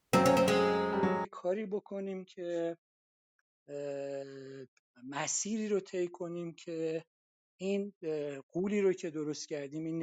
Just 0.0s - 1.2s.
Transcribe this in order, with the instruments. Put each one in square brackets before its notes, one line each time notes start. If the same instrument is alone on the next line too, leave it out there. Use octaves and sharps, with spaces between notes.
[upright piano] F#2 F#3 [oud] C4
[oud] C#4
C4
G#3
[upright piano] G3
F#3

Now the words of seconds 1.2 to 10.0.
کاری بکنیم که مسیری رو طی کنیم که این قولی رو که درست کردیم این